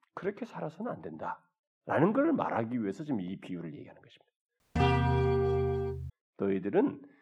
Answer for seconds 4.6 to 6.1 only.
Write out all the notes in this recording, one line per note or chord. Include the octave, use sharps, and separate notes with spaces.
E2 C3 A#3 G4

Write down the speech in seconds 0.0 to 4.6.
그렇게 살아서는 안 된다. 라는 걸 말하기 위해서 지금 이 비유를 얘기하는 것입니다.